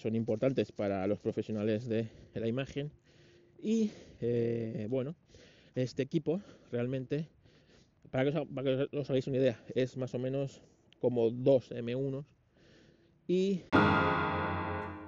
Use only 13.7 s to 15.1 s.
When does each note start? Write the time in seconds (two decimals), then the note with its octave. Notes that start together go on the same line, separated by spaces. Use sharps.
13.73 F#1 F2 D#3 G#3 D#6 F6